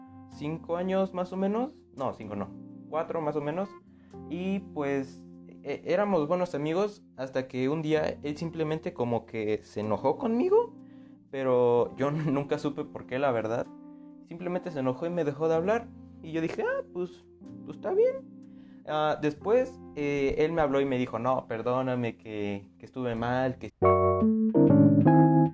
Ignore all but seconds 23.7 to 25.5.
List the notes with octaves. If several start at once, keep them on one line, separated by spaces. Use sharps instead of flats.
F#2 F#4 A#4 D5 E5 C#6
A3
D3 G3 C4 D4 E4 A#4
A2 C3 D#3 G#3 C#4 D4
D#3 C4 E4 G#5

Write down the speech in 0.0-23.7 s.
5 años más o menos, no, 5 no, 4 más o menos, y pues e, éramos buenos amigos hasta que un día él simplemente como que se enojó conmigo, pero yo nunca supe por qué la verdad, simplemente se enojó y me dejó de hablar, y yo dije, ah, pues, pues está bien, Ah, después eh, él me habló y me dijo, no, perdóname que, estuve mal, que